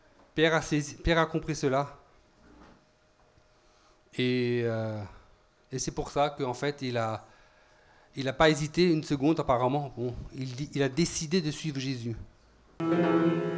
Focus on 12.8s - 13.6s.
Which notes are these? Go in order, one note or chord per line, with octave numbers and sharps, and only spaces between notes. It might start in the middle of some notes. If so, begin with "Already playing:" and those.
Already playing: E3
F3
E3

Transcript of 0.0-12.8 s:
Pierre a, Pierre a compris cela. Et, et c'est pour ça qu'en fait, il a, il n'a pas hésité une seconde apparemment. Il, a décidé de suivre Jésus.